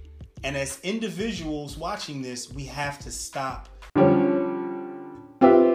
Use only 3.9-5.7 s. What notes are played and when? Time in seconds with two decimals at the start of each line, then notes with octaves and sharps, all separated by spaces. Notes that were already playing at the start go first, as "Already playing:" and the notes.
3.96 D3 F3 G3 C#4 C#5
5.41 C4 F4 G4 B4 E5